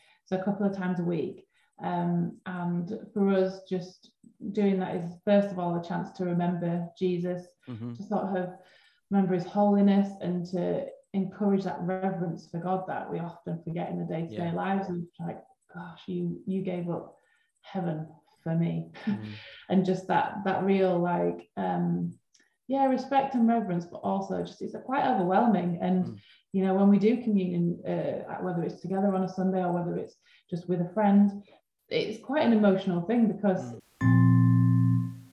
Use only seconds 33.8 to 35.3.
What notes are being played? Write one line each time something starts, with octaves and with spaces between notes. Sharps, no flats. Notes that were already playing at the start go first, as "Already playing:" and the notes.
A#2 F3 C4 C6 A6